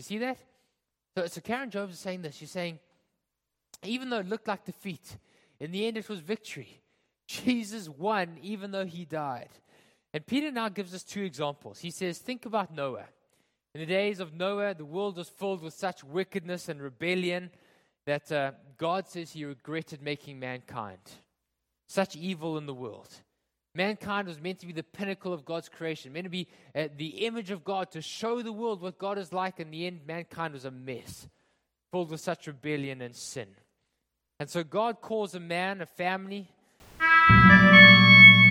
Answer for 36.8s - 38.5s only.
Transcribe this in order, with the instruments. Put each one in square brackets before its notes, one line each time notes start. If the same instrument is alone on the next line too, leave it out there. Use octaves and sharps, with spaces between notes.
[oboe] E4
[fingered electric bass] A#2 F#3 G3
[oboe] D5
C#6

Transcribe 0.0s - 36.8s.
You see that? So, so Karen Jobes is saying this. She's saying, even though it looked like defeat, in the end it was victory. Jesus won even though he died. And Peter now gives us two examples. He says, Think about Noah. In the days of Noah, the world was filled with such wickedness and rebellion that uh, God says he regretted making mankind. Such evil in the world. Mankind was meant to be the pinnacle of God's creation, meant to be uh, the image of God, to show the world what God is like. In the end, mankind was a mess, filled with such rebellion and sin. And so God calls a man, a family,